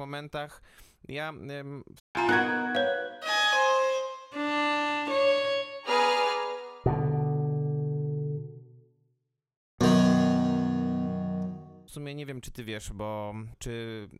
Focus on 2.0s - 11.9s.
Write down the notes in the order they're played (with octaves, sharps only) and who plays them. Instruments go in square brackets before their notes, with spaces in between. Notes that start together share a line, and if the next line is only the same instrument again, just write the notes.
[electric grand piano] C2 F4 [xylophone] G#5 A#5
[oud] B3 F#4 [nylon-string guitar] D#4 A#4 [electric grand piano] F#6 G#6
[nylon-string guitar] B4 [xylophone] C#5 F5
[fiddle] D#5 G#5
C5
[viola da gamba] D4
C#5
[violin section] B3 G#4 B4 D5 A#5 F6
[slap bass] B2 D3
[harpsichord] F#2 D#3 [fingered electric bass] B2